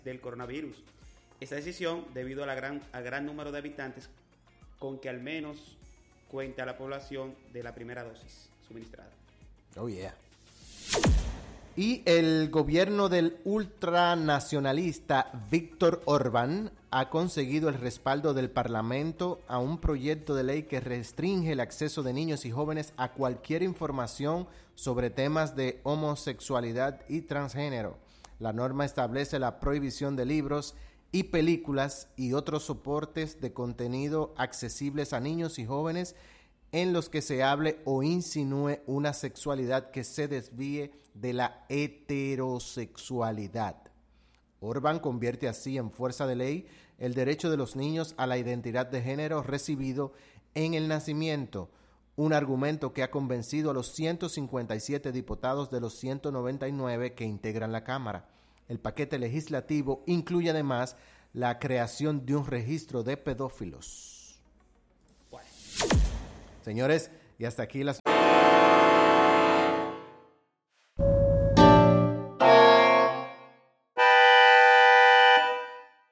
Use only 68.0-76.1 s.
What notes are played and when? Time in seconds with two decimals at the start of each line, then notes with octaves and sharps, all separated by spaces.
68.06 F#2 B2 D3 E3 F3 D#4
70.99 D#1 G#1 E2 C#5
71.57 A#2 F3 D4 G4 E5
72.40 C3 F3 A#3 C#5
73.98 B4 D#5 G5 A5 B5